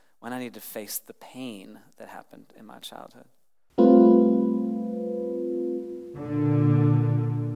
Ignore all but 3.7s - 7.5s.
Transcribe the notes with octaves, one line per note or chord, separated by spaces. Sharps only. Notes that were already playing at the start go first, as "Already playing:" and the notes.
G3 A3 C4 F4 B4
A#2 D3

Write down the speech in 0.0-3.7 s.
when I needed to face the pain that happened in my childhood.